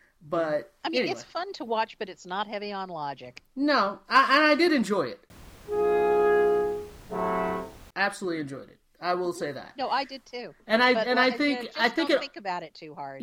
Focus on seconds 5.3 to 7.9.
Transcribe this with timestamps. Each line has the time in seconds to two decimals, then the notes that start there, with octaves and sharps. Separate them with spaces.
5.70 B1 F4 G#4
7.10 A2 C3 F#3 A3 E4